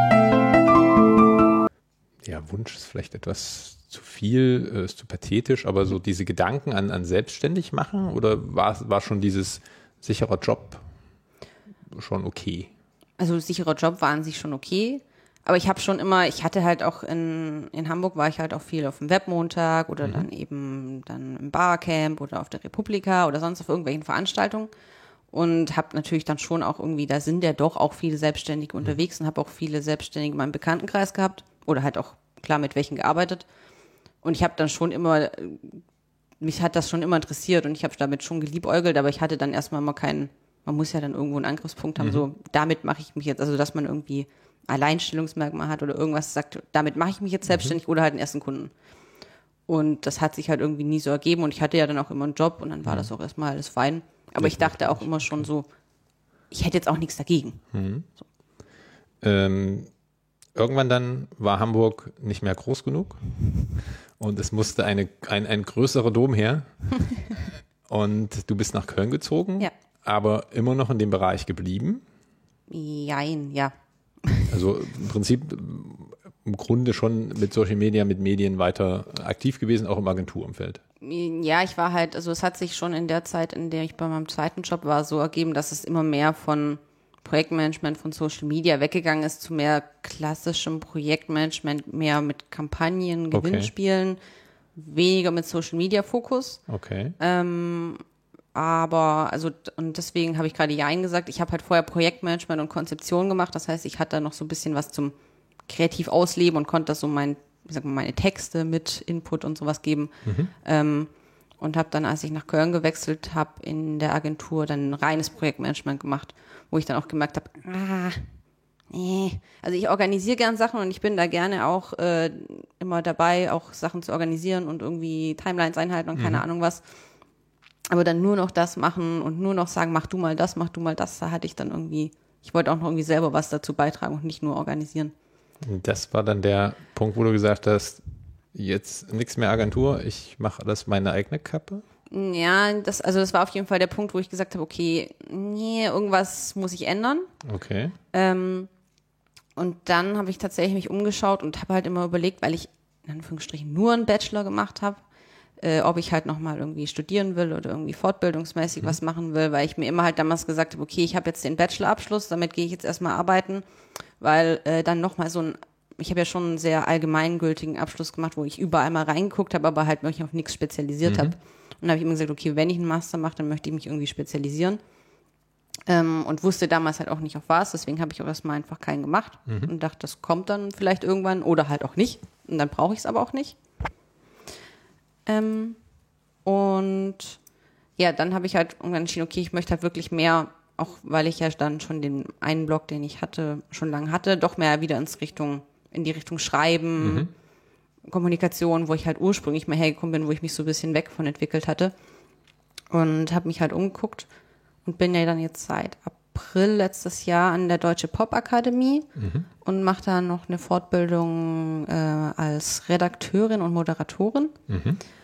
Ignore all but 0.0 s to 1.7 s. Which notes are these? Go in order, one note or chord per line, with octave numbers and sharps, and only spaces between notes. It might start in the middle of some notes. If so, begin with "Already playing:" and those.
Already playing: B2 F5 G5
A3 E5
C4 C5
E4 E5
D6
E4 C6
A3 D6
A3 D6
E4 E6